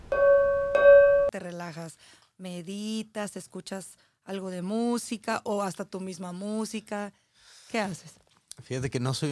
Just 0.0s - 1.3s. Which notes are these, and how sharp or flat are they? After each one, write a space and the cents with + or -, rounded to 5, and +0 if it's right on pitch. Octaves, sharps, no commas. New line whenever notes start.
C#5 +15
C#5 +35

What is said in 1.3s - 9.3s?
te relajas? ¿Meditas? ¿Escuchas algo de música o hasta tu misma música? ¿Qué haces? Fíjate que no soy